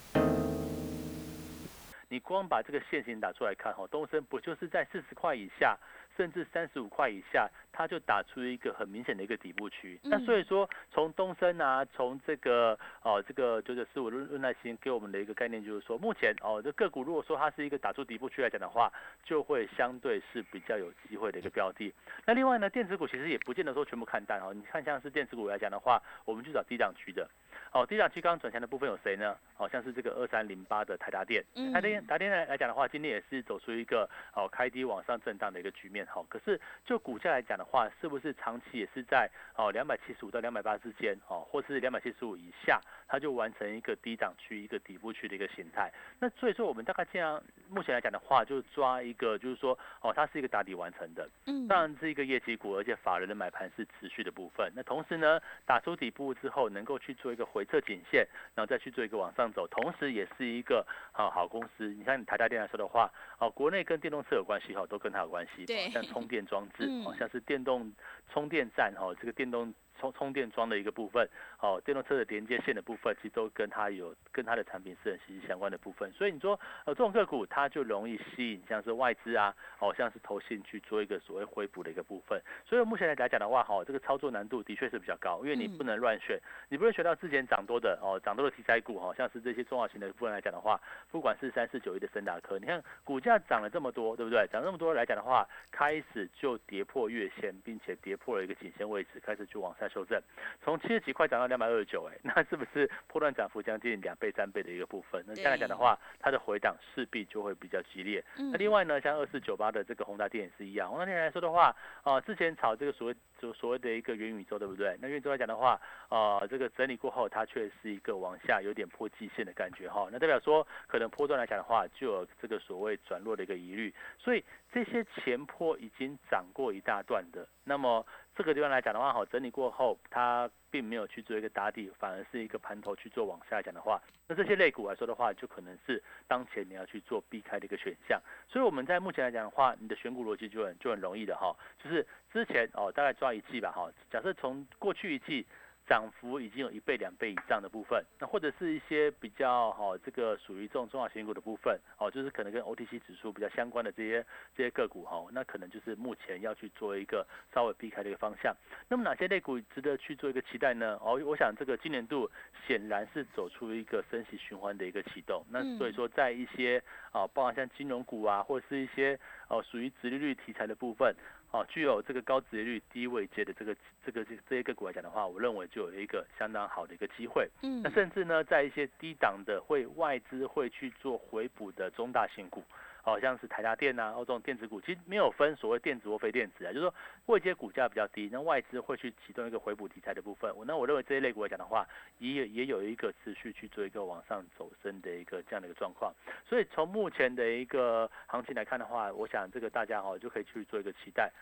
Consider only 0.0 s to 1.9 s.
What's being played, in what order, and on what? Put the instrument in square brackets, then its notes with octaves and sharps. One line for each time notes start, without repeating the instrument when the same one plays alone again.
[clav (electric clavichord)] E2 D#3 A3 C4 D#5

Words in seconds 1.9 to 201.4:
你光把这个线型打出来看，哈，东升不就是在四十块以下？甚至三十五块以下，它就打出一个很明显的一个底部区。那所以说，从东升啊，从这个哦，这个九九四五论论耐心给我们的一个概念，就是说，目前哦，这个股如果说它是一个打出底部区来讲的话，就会相对是比较有机会的一个标的。那另外呢，电子股其实也不见得说全部看淡哦。你看像是电子股来讲的话，我们去找低档区的。哦，低档区刚刚转强的部分有谁呢？好像是这个二三零八的台达电。台达电台达电来来讲的话，今天也是走出一个哦开低往上震荡的一个局面。哈。可是就股价来讲的话，是不是长期也是在哦两百七十五到两百八之间哦，或是两百七十五以下，它就完成一个低档区、一个底部区的一个形态。那所以说，我们大概这样目前来讲的话，就抓一个就是说哦，它是一个打底完成的，嗯，当然是一个业绩股，而且法人的买盘是持续的部分。那同时呢，打出底部之后，能够去做一个回撤颈线，然后再去做一个往上走，同时也是一个好好公司。你看台达电来说的话，哦，国内跟电动车有关系哈，都跟它有关系。像充电装置，好像是电动充电站哦，这个电动。充充电桩的一个部分，哦，电动车的连接线的部分，其实都跟它有跟它的产品是很息息相关的部分。所以你说，呃，这种个股它就容易吸引像是外资啊，哦，像是投信去做一个所谓回补的一个部分。所以目前来讲的话，哈，这个操作难度的确是比较高，因为你不能乱选，你不能选到之前涨多的哦，涨多的题材股，好像是这些重要型的部分来讲的话，不管是三四九一的森达科，你看股价涨了这么多，对不对？涨这么多来讲的话，开始就跌破月线，并且跌破了一个颈线位置，开始就往下修正。从七十几块涨到两百二十九，哎，那是不是破断涨幅将近两倍、三倍的一个部分？那这样来讲的话，它的回档势必就会比较激烈。那另外呢，像二四九八的这个宏达电也是一样。宏达电来说的话，啊，之前炒这个所谓就所谓的一个元宇宙，对不对？那元宇宙来讲的话，呃，这个整理过后，它却是一个往下有点破季线的感觉哈。那代表说，可能波段来讲的话，就有这个所谓转弱的一个疑虑。所以这些前坡已经涨过一大段的，那么。这个地方来讲的话，好整理过后，它并没有去做一个打底，反而是一个盘头去做往下讲的话，那这些类股来说的话，就可能是当前你要去做避开的一个选项。所以我们在目前来讲的话，你的选股逻辑就很就很容易的哈，就是之前哦大概抓一季吧哈，假设从过去一季。涨幅已经有一倍、两倍以上的部分，那或者是一些比较好，这个属于这种中小型股的部分，哦，就是可能跟 OTC 指数比较相关的这些 这些个股哈，那可能就是目前要去做一个稍微避开的一个方向。那么哪些类股值得去做一个期待呢？哦，我想这个今年度显然是走出一个升息循环的一个启动，那所以说在一些啊，包含像金融股啊，或者是一些哦属于直利率题材的部分。哦，具有这个高值率、低位阶的这个、这个、这这些个股来讲的话，我认为就有一个相当好的一个机会。嗯，那甚至呢，在一些低档的会外资会去做回补的中大型股。好像是台达电呐，或这种电子股，其实没有分所谓电子或非电子啊，就是说未接股价比较低，那外资会去启动一个回补题材的部分。我那我认为这一类股来讲的话，也也有一个持续去做一个往上走升的一个这样的一个状况。所以从目前的一个行情来看的话，我想这个大家哈就可以去做一个期待。